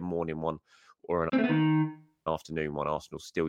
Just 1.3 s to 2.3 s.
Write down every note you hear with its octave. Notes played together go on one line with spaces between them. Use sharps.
C4
A3
B3
D#3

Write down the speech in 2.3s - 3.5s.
afternoon one. Arsenal still